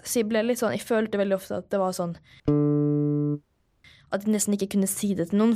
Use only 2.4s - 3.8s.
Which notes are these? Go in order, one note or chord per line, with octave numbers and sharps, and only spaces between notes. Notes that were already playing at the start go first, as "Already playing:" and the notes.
D3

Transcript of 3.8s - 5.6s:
at jeg nesten ikke kunne si det til noen.